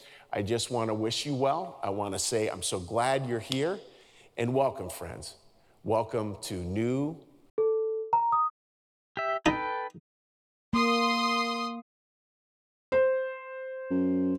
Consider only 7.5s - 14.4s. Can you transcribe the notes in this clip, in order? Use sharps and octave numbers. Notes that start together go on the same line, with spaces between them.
A4
A#5
D#6
G4 E5
D#4 A4 B4 G5
A#3 C6 D#6
C5
F#2